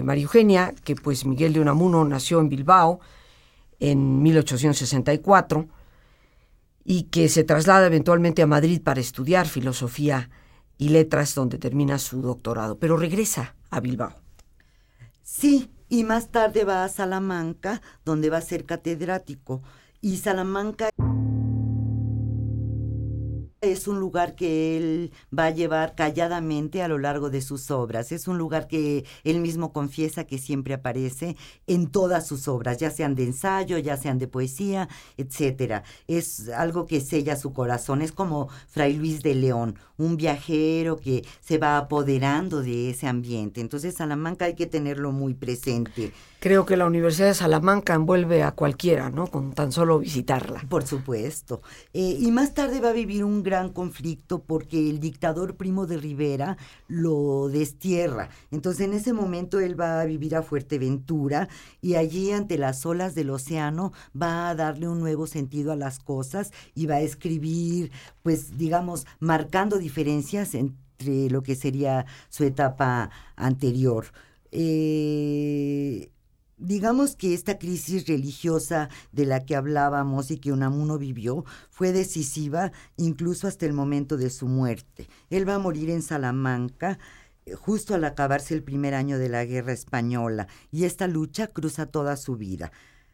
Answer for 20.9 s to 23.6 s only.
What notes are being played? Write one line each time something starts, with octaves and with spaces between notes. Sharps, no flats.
D2 A2 C4